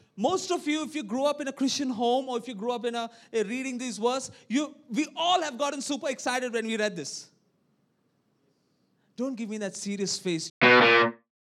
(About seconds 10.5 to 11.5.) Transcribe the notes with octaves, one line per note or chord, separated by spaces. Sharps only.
B2
A#2